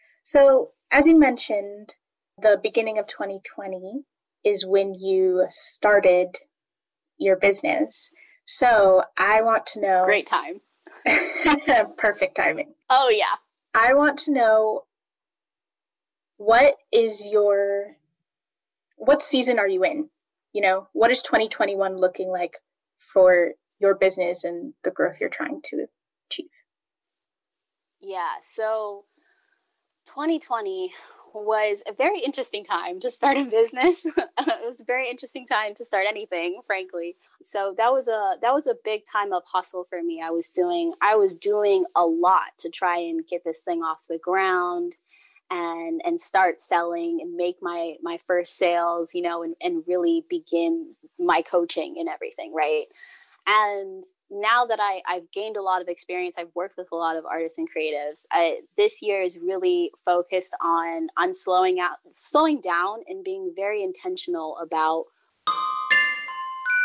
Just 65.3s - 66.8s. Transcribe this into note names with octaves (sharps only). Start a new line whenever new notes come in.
C6 D6 D#6
A6 C7 F7
C6
F#6 D7